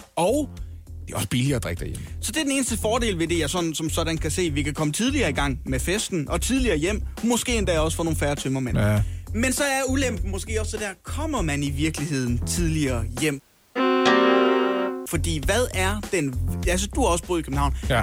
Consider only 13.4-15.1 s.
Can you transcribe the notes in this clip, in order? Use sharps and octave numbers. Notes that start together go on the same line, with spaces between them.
C4 F#4
G3 A#3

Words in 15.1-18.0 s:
Fordi hvad er den... Altså, du har også boet i København. Ja.